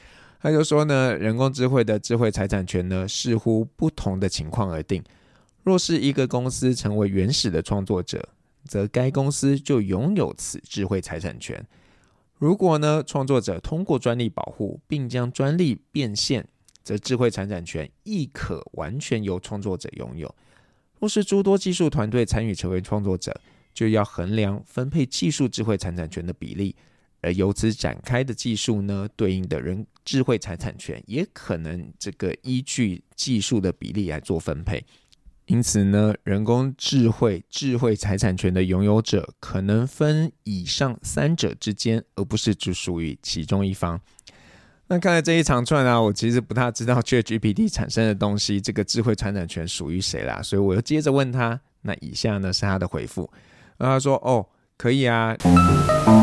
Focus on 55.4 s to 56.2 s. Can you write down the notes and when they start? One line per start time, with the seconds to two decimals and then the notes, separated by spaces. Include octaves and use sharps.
55.45 F2
55.57 E6
55.69 G1
55.89 D#5
56.07 A2